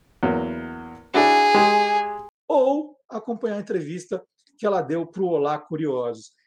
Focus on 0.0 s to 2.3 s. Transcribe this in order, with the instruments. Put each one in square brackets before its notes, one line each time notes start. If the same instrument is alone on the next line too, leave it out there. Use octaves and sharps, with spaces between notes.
[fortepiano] E2 F#3 A#3
[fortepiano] D4 E4 F#4 [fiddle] G#4
[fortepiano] G#3 G4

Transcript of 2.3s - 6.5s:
ou acompanhar a entrevista que ela deu para o Olá Curiosos.